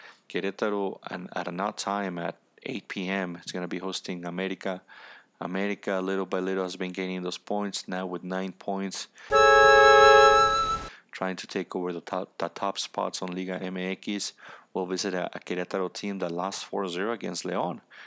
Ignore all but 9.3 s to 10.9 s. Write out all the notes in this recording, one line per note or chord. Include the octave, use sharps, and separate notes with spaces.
G#4 A4 C#5 E6